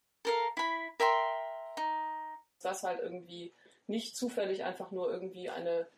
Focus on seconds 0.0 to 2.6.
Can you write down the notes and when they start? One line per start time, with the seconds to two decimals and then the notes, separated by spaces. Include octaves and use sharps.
0.25 A4 A#4 F5
0.57 E4 B5
1.00 A#4 E5 G5 C6
1.77 D#4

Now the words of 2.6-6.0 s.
das halt irgendwie nicht zufällig einfach nur irgendwie eine